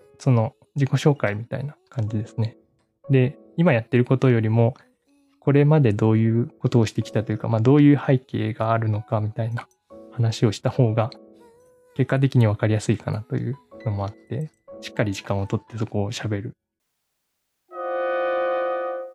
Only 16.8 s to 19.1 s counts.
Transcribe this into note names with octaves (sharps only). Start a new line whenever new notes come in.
E4 F4 C5 D5 D#5 F#5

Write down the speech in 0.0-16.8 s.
その自己紹介みたいな感じですね。で、今やってることよりも、これまでどういうことをしてきたというか、まあ、どういう背景があるのかみたいな話をした方が、結果的にわかりやすいかなというのもあって、しっかり時間をとってそこを喋る